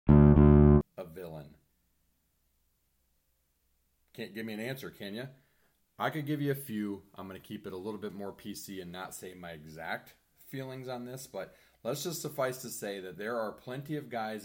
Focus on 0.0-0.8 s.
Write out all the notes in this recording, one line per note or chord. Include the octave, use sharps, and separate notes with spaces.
D2
D2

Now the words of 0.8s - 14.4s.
a villain? Can't give me an answer, can you? I could give you a few. I'm going to keep it a little bit more PC and not say my exact feelings on this, but let's just suffice to say that there are plenty of guys